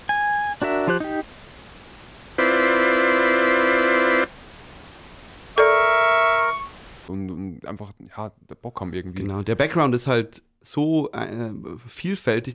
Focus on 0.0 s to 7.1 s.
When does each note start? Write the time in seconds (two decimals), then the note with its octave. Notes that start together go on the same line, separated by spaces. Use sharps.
0.09 G#5
0.62 D4 F#4 A#4 E5
0.87 F3 F4 G4 C5 F#6
1.00 D#4 G4
2.38 C4 E4 F4 B4 C5 D5
5.58 A4 A#4 D5 E5 C#6